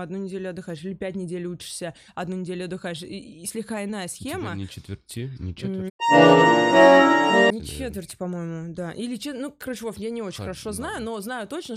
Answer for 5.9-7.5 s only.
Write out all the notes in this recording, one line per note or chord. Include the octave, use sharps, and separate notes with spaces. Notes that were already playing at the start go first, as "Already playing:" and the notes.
A#5
C#3 E3 A#3 D4
A#5
A#2
F#3 C#4 E4
D3
G3 A#3